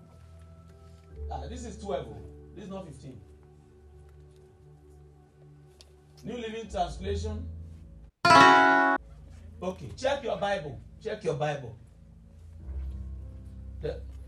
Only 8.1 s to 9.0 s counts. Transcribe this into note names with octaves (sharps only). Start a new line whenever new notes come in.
F4
E4
C#4
F#4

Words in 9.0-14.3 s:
Okay, check your Bible. Check your Bible. The-